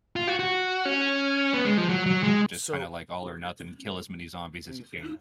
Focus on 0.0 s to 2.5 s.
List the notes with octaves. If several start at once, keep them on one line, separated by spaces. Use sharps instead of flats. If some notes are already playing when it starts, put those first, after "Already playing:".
F4
F#4
F#4
C#4
B3
G#3
F3
F#3
F#3
G#3